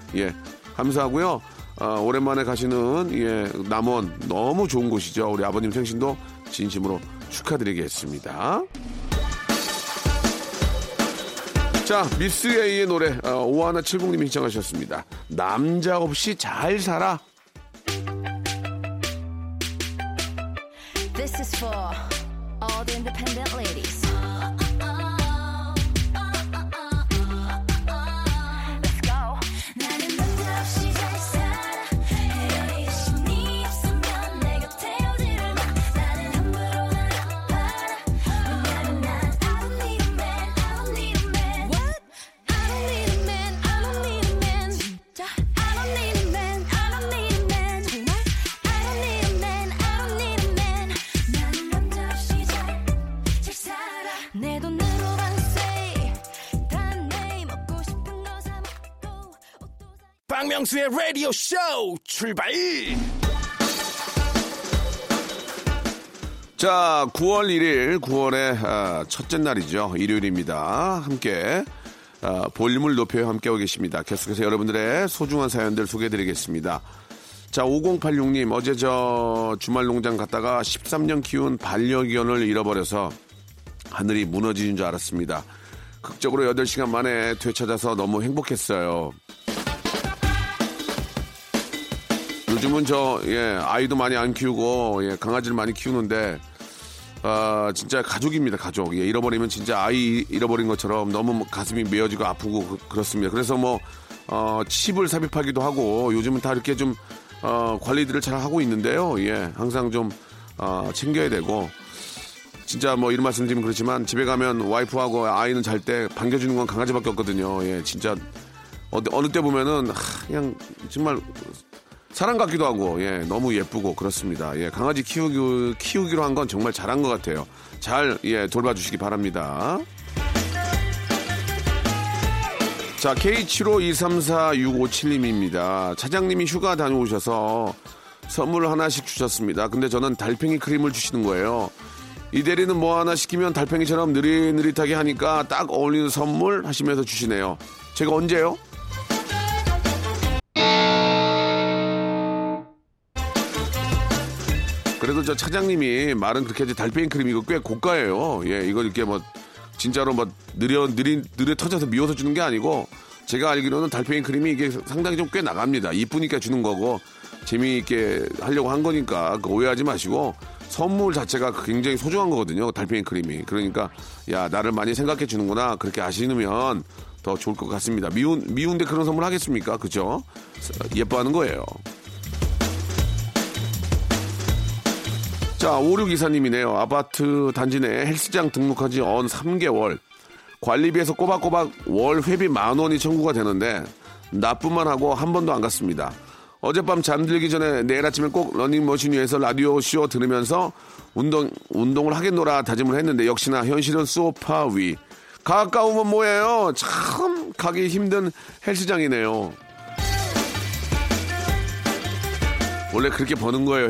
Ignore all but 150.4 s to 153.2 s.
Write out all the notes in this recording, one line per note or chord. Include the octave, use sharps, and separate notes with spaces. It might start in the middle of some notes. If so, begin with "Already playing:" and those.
D#4 A4